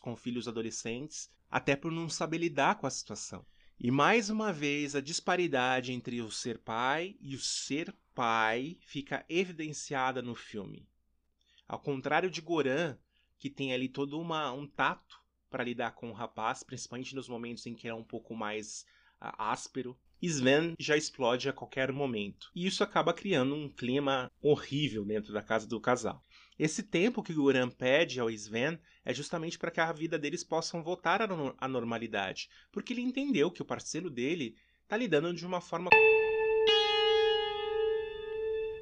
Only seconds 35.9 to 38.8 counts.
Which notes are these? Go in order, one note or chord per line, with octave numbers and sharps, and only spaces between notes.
A4 A5
G#4